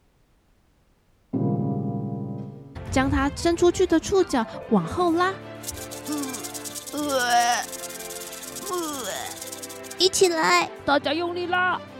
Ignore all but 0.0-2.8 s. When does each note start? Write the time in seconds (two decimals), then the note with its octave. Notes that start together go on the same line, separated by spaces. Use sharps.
1.33 G#1 A#2 C#3 G3 A#3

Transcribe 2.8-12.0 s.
将他伸出去的触角往后拉，一起来，大家用力拉！